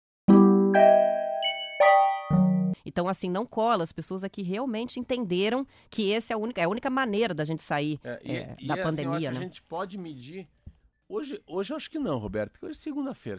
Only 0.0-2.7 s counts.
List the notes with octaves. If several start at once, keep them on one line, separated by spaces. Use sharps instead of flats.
G3 B3 E4 G4
D#5 E5 G5 G6 G#6
C#7 F#7
D5 G5 A#5 C#6 D#6 B6
D#3 F#3